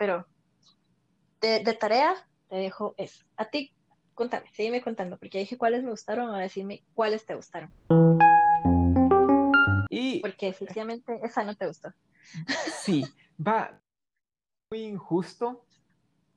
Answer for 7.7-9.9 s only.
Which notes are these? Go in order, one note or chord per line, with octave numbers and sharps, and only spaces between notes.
E3
G#5
F2
C4
G4
C#4
F6
G2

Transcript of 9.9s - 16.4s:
Y porque efectivamente esa no te gustó. sí, va muy injusto.